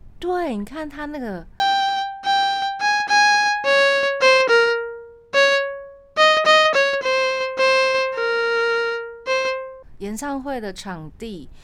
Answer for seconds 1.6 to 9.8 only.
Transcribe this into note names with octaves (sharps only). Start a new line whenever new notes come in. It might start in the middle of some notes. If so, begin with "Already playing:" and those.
Already playing: G5
G5
G#5
G#5
C#5
C5
A#4
C#5
D#5
D#5
C#5
C5
C5
A#4
C5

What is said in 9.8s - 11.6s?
演唱会的场地，